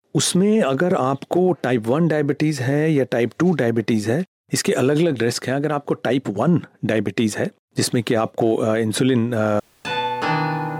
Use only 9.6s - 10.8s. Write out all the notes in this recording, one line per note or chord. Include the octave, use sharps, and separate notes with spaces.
B2 B4 A5
D#3 E3 D4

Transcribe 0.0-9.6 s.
उसमें अगर आपको टाइप वन डायबिटीज़ है या टाइप टू डायबिटीज़ है इसके अलग अलग रिस्क हैं। अगर आपको टाइप वन डायबिटीज़ है, जिसमें कि आपको इंसुलिन